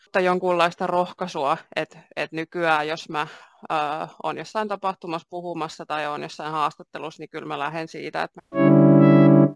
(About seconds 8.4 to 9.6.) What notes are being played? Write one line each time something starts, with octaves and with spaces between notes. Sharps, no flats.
D3 G3 C#4 E4 C#5
E5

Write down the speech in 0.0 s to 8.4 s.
jonkunlaista rohkaisua, että, että nykyään jos mä äh, on jossain tapahtumassa puhumassa tai on jossain haastattelussa, niin kyllä mä lähden siitä, että